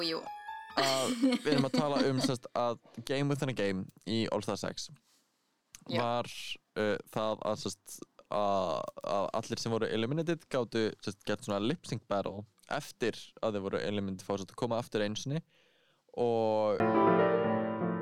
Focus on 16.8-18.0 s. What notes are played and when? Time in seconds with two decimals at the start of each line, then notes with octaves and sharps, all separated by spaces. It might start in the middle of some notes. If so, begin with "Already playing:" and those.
Already playing: A2 F3 F4 A4
16.94 E4 G4
17.07 F3 A3
17.19 A#4 D5
17.44 A2
17.81 F3 A3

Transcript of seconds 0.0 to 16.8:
újú að við erum að tala um sest, að Game Within a Game í All Star 6 Já. var uh, það að, sest, að, að allir sem voru eliminated gáttu gett svona lip sync battle eftir að þeir voru eliminated sest, að koma aftur einsinni og